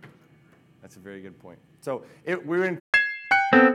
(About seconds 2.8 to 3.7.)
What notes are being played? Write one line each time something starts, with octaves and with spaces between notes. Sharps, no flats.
G#6 C7 E7
G5 F#6 C#7
B3 C4 A4